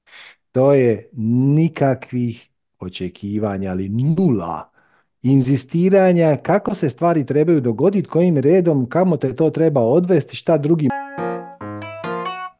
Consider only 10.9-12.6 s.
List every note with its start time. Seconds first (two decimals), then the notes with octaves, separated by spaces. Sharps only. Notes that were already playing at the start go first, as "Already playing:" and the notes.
Already playing: C#4
11.18 F3 A#3
11.61 G#2
11.82 E4
12.04 F3 A#3 F4
12.25 F#4